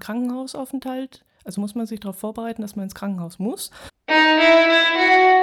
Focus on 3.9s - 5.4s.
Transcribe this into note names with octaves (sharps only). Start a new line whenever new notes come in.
D#4
E4
E4
F#4